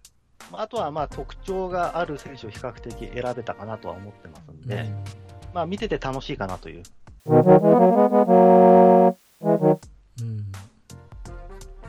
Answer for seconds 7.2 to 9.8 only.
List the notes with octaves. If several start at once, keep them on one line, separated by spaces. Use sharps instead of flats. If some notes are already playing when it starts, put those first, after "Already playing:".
B2 D#3
D#3 F#3
E3 G#3
B3
F#3 A#3
A#3
G#3 B3
G#3 B3
F#3 A#3
E3 G#3
D#3 F#3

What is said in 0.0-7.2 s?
まああとはまあ特徴がある選手を比較的選べたかなとは思ってますんで、まあ見てて楽しいかなという。